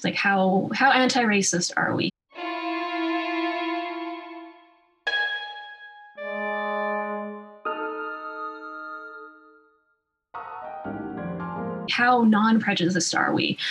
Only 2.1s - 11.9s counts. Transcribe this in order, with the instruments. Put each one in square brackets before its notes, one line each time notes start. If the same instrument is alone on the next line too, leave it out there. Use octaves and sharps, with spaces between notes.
[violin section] E4 F4 A5 C#6
[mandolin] G#5
[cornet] G#3 [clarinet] D5
[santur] D#4 A4 [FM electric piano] D#6 F6
[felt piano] F#5 A5 A#5 C#6 D#6 E6
D#5 G5
A1 D#3 C#4 G4 F#5 F6
F1 F3 D5 C6 G#6
G#5 A5 C6 D6 F6
F3 G#3 A#3 F4 A#4